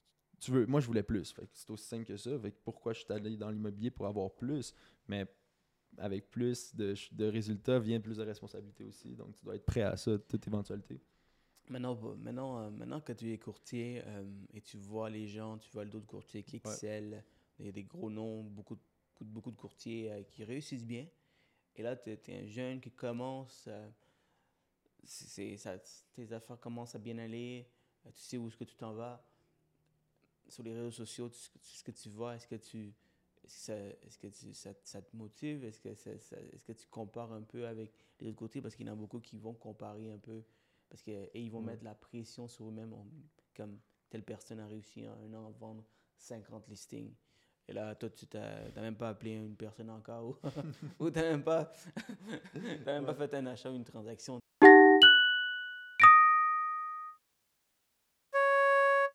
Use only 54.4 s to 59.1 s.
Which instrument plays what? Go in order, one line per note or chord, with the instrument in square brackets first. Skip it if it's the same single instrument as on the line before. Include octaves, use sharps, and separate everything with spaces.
[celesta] D#4 G4 F#5 A#6
F#6 F#7
D#6 A#6 D7
[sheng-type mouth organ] C#5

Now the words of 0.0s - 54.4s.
Tu veux, moi, je voulais plus. Fait que c'est aussi simple que ça. Fait que pourquoi je suis allé dans l'immobilier pour avoir plus? Mais avec plus de, de résultats vient plus de responsabilité aussi. Donc, tu dois être prêt à ça, toute éventualité. Maintenant, maintenant, euh, maintenant que tu es courtier euh, et tu vois les gens, tu vois d'autres courtiers qui excellent, il y a des gros noms, beaucoup, de- beaucoup, de- courtiers euh, qui réussissent bien. Et là, tu es, un jeune qui commence, c'est- tes affaires commencent à bien aller, tu sais où est-ce que tu t'en vas. Sur les réseaux sociaux, tu- ce que tu vois, est-ce que tu... Est-ce que, ça, est-ce que tu- ça, ça te motive? Est-ce que, ça- ça- est-ce que tu compares un peu avec les autres côtés? Parce qu'il y en a beaucoup qui vont comparer un peu parce que, et ils vont mettre la pression sur eux-mêmes, comme telle personne a réussi en un an à vendre 50 listings. Et là, toi, tu n'as même pas appelé une personne encore ou, tu n'as même, pas, t'as même pas fait un achat ou une transaction.